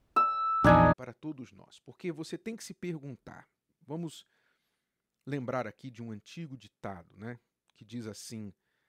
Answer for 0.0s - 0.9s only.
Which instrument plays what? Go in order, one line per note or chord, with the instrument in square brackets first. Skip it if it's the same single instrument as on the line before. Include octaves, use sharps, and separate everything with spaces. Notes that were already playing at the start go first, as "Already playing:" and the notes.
[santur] E6
[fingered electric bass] A#1 E2 [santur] D4 D#4 G#5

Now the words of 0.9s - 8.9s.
para todos nós, porque você tem que se perguntar. Vamos lembrar aqui de um antigo ditado, né, que diz assim: